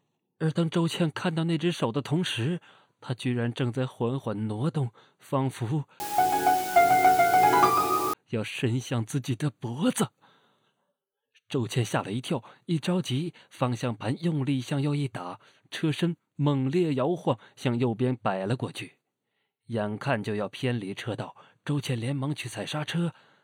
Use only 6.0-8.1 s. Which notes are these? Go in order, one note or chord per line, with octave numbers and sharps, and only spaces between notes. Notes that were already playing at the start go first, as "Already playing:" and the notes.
Already playing: G#5
F#5
G#5
F#5
F5
F#5
F#5
F5
F#5
G#5
B5
D6
D#6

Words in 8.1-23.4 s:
要伸向自己的脖子。周倩吓了一跳，一着急，方向盘用力向右一打，车身猛烈摇晃，向右边摆了过去，眼看就要偏离车道。周倩连忙去踩刹车，